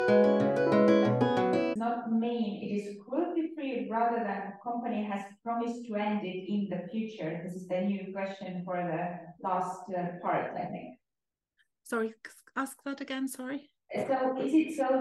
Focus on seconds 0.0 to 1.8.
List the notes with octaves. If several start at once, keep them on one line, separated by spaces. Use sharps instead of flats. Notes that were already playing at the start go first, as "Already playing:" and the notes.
Already playing: F#4 B4
G#3
C#4 E4
C#3 C#4
B4
E4
G#3
C#4 E4
B2
B3 G#4
F#3
C#4 E4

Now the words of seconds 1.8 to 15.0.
not mean it is cruelty free rather than the company has promised to end it in the future. This is the new question for the last uh, part, I think. Sorry, ask that again. Sorry. So is it so